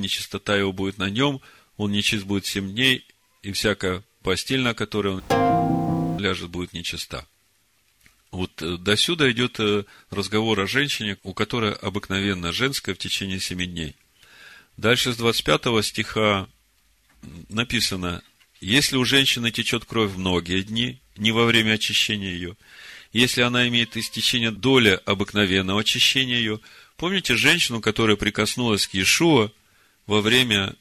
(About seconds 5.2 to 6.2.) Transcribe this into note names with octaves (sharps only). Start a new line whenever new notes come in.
G#1 A#3 C4
E3
E3
E3